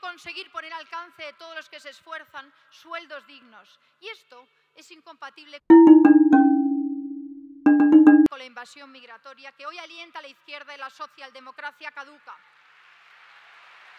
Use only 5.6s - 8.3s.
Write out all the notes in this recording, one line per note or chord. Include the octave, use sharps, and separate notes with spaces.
E4
D#4
D4
C#4
D4
D4
D#4
D4